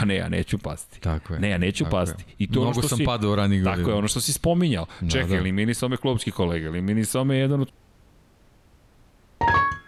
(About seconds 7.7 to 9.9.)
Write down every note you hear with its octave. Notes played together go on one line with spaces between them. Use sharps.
A#5
G#6
C#6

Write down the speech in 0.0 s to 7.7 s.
ne, ja neću pasti. Tako Tako je. Ne, ja neću Tako pasti. I to Mnogo ono što sam si, padao ranih godina. Tako je, ono što si spominjao. Da, Čekaj, da. eliminisao me klubski kolega, eliminisao me jedan od